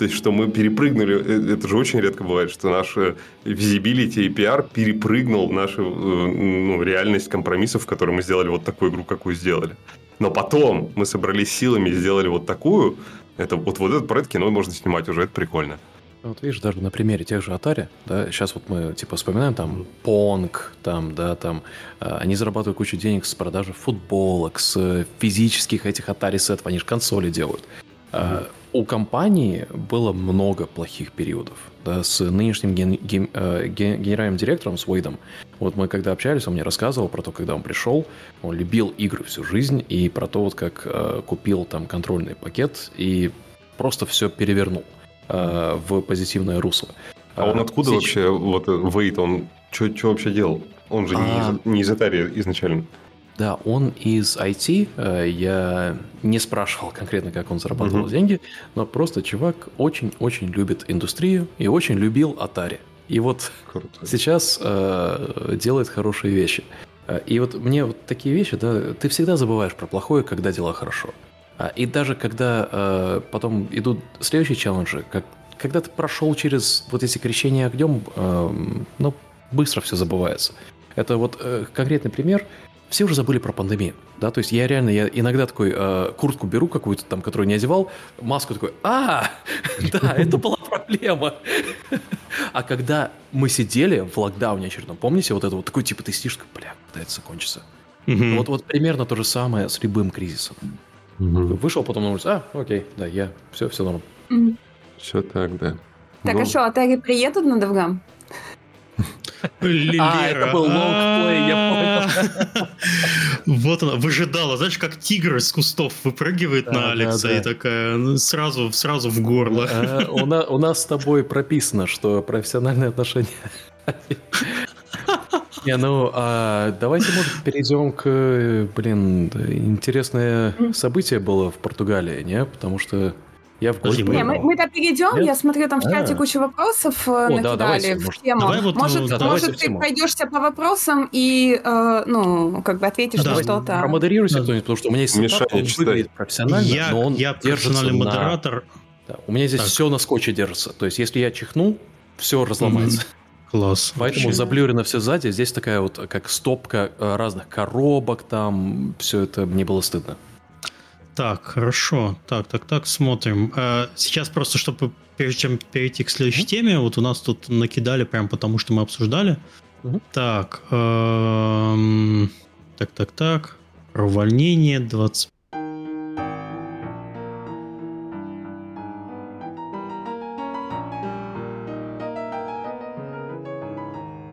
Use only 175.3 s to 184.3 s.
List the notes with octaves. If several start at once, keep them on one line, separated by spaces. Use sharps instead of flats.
D#3 G5
D#3
G#1 G5
E3
A#1
A#3
E3 A#5
E3
G2
G2
G#2 G#5
B3
E3 G5
A#5
G3 B5
A#5
A#3 A#5
G#5
C#4 A#5
B5
A#1 A#5
G#5
G3
A#2
D#4
A#3 D#5
E5
A#3 G5
G#5
B3 D#5
D#5
C#3
A#4
E3 B4
C#5
G#2 G#5
B5
D#2 A#5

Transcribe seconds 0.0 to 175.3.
есть, что мы перепрыгнули, э, это же очень редко бывает, что наш визибилити и пиар перепрыгнул нашу э, ну, реальность компромиссов, в которой мы сделали вот такую игру, какую сделали. Но потом мы собрались силами и сделали вот такую, это вот, вот этот проект кино можно снимать уже, это прикольно. Вот видишь, даже на примере тех же Atari, да, сейчас вот мы типа вспоминаем там Pong, там, да, там, э, они зарабатывают кучу денег с продажи футболок, с э, физических этих Atari сетов, они же консоли делают. А, У компании было много плохих периодов, да, с нынешним ген- ген- э, ген- генеральным директором, с Уэйдом. Вот мы когда общались, он мне рассказывал про то, когда он пришел, он любил игры всю жизнь, и про то, вот как э, купил там контрольный пакет и просто все перевернул э, в позитивное русло. А он Э, откуда сеч- вообще, вот Вейт, он что вообще делал? Он же не, А. из, не из Atari изначально. Да, он из IT. э, Я не спрашивал конкретно, как он зарабатывал Мгм. деньги, но просто чувак очень-очень любит индустрию и очень любил Atari. И вот Круто. сейчас э, делает хорошие вещи. Э, И вот мне вот такие вещи, да, ты всегда забываешь про плохое, когда дела хорошо. А, И даже когда э, потом идут следующие челленджи, как, когда ты прошел через вот эти крещения огнем, эм, ну, быстро все забывается. Это вот э, конкретный пример. Все уже забыли про пандемию, да, то есть я реально, я иногда такой э, куртку беру какую-то там, которую не одевал, маску такой, а, да, это была проблема. А когда мы сидели в локдауне очередном, помните, вот это вот такой типа ты сидишь, бля, когда это закончится? Вот, вот примерно то же самое с любым кризисом. Вышел потом на улицу, а, окей, да, я, все, все норм. Все так, да. Так, Ну, а что, Атари приедут на DevGAMM? Лера. А, это был long play, я понял. Вот она, выжидала. Знаешь, как тигр из кустов выпрыгивает Да, на Алекса да. и такая ну, сразу, сразу в горло. Э, У на- у нас с тобой прописано, что профессиональные отношения. Не, ну, а давайте, может, перейдем к, э, блин, да, интересное событие было в Португалии, не? Потому что я в мы- Не, мы, мы-то перейдем, Нет? я смотрю, там в чате А. кучу вопросов э, О, да, накидали давайте, в может, тему. давай вот, может, да, давайте может ты тему. пройдешься по вопросам и, э, ну, как бы ответишь Да, на что-то. Промодерируйте Да. кто-нибудь, потому что у меня есть сетап, он выглядит профессионально, Я, но он я профессиональный на- модератор. Да, у меня здесь Так. все на скотче держится. То есть, если я чихну, все разломается. Класс. Поэтому Вообще. заблюрено все сзади. Здесь такая вот как стопка э, разных коробок, там все это мне было стыдно. Так, хорошо. Так, так, так, смотрим. Э, Сейчас просто, чтобы прежде чем перейти к следующей теме, вот у нас тут накидали прям потому, что мы обсуждали. Мгм. Так, эм, так, так, так. Про увольнение 20